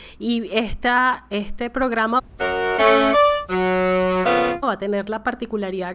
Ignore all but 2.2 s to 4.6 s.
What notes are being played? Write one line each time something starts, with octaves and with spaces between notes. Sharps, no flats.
F#2 F#4 A#4
A3 C#4
D5
F#3
F2 A#2 C#3 B3 F4 F5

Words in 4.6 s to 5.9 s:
va a tener la particularidad